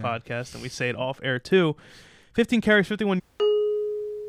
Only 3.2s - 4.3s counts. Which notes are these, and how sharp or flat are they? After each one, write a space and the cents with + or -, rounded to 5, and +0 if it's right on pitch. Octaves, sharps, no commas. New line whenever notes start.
G#4 +20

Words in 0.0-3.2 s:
podcast, and we say it off air too. 15 carries, 51